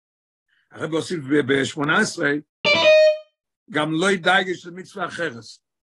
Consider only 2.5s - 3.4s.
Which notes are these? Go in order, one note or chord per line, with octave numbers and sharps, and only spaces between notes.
D5
E4
D#5